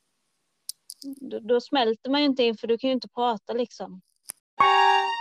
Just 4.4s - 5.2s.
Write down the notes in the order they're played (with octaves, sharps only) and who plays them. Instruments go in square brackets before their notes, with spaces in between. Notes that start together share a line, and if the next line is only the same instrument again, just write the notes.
[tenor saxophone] G4 [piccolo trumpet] G#5 [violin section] A#5 [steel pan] C#6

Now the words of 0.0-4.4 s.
Då, då smälter man ju inte in för du kan ju inte prata liksom.